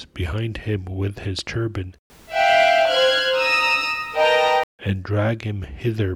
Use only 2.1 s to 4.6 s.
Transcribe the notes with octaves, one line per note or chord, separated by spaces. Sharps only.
E5 F5 G5 F#6
C5 F6 F#6 G#6
A#5 D#6 E6
A#4 B4 D#5 G5 A5 A#5